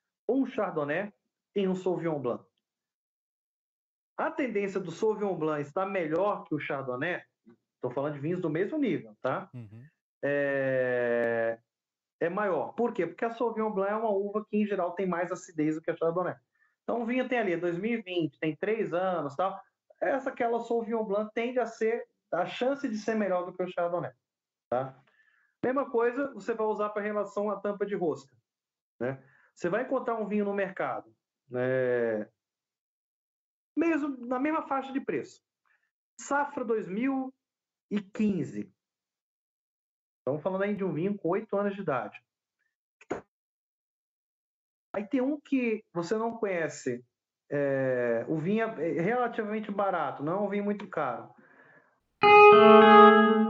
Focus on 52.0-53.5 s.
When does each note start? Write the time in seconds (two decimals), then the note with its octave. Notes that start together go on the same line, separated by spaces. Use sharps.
52.23 G#4
52.52 A3
52.82 G#4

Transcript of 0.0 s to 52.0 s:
Um Chardonnay e um Sauvignon Blanc. A tendência do Sauvignon Blanc está melhor que o Chardonnay, estou falando de vinhos do mesmo nível, tá? Uhum. É é maior. Por quê? Porque a Sauvignon Blanc é uma uva que, em geral, tem mais acidez do que a Chardonnay. Então, o vinho tem ali 2020, tem três anos tal. Essa aquela Sauvignon Blanc tende a ser, a chance de ser melhor do que o Chardonnay. Tá? Mesma coisa você vai usar para relação à tampa de rosca. Né? Você vai encontrar um vinho no mercado, né? mesmo na mesma faixa de preço. Safra 2015, Estamos falando aí de um vinho com 8 anos de idade. Aí tem um que você não conhece. É, o vinho é relativamente barato, não é um vinho muito caro.